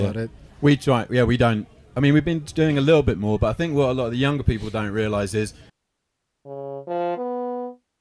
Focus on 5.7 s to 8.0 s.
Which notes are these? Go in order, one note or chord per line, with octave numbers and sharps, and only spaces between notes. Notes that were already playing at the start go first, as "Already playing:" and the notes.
C#3
F3
B3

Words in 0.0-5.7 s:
about it. We try, yeah, we don't. I mean, we've been doing a little bit more, but I think what a lot of the younger people don't realise is,